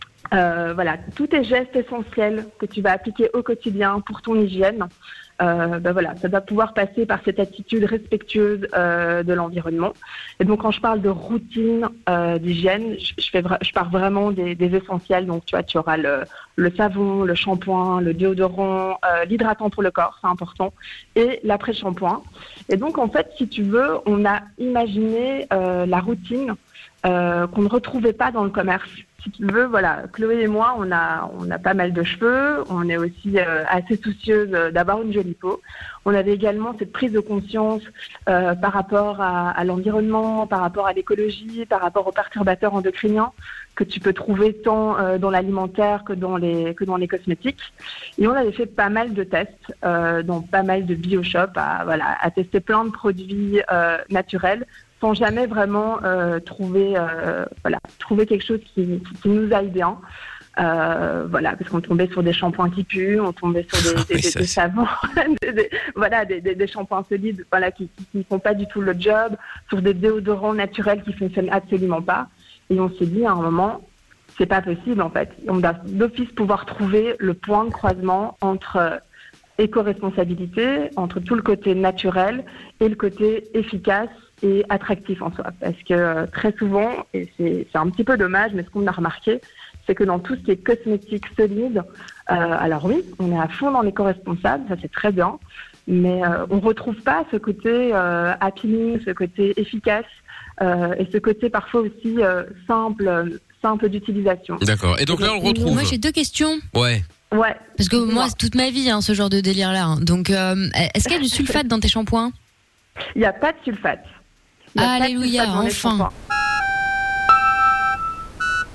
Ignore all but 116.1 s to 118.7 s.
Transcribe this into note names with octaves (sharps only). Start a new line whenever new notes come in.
G#5 E6 F6
G5
E6
E6 F#6